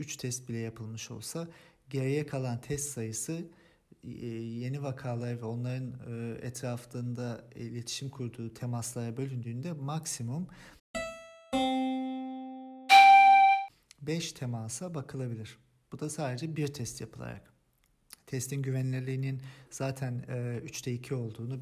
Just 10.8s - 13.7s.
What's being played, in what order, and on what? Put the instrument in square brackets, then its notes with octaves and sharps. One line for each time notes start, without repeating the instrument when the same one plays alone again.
[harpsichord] E5
C4
[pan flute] G5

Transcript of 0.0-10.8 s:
3 test bile yapılmış olsa geriye kalan test sayısı e, yeni vakalar ve onların e, etrafında iletişim kurduğu temaslara bölündüğünde maksimum